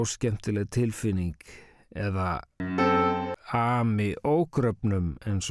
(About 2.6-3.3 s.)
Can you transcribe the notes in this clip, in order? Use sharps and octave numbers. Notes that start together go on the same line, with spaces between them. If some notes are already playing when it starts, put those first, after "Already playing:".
Already playing: F#2
C4 A4